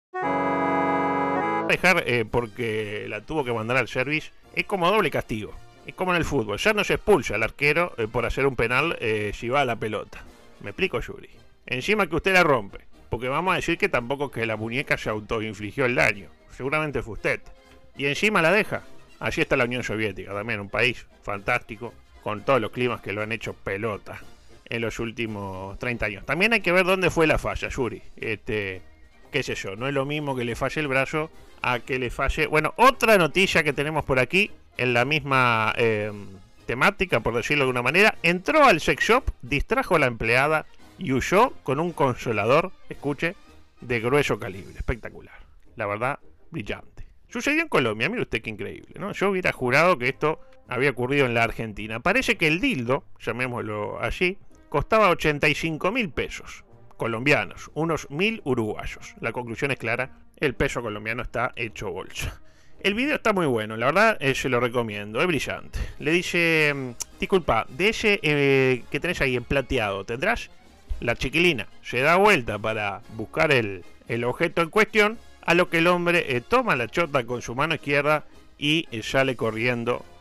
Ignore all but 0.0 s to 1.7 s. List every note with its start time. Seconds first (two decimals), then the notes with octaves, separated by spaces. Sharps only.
0.14 F#4
0.22 F#2 C#3 E3 E4 G#4
1.35 F#4
1.39 A2 E3 E4 G#4